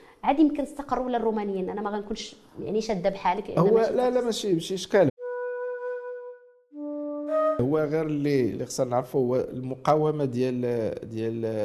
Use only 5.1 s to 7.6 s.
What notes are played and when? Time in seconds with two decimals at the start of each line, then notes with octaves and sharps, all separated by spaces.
5.19 B4
6.72 D4
7.29 D#5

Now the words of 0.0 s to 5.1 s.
عاد يمكن استقروا ولا الرومانيين؟ أنا ما غنكونش يعني شادة بحالك هو لا لا ماشي ماشي إشكال.